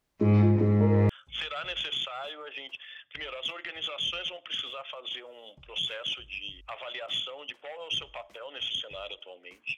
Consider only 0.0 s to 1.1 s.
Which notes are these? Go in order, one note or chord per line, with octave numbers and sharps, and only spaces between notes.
G#2 G#3
F4
G#2 G#3
A#4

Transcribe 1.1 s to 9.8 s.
será necessário a gente. Primeiro, as organizações vão precisar fazer um processo de avaliação de qual é o seu papel nesse cenário atualmente.